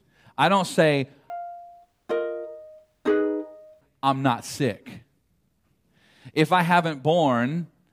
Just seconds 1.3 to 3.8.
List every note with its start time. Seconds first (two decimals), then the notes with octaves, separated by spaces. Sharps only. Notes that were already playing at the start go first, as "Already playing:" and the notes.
Already playing: F5
2.09 F4 A#4 D#5
3.05 D#4 G#4 B4 D#5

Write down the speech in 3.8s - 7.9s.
I'm not sick. If I haven't born,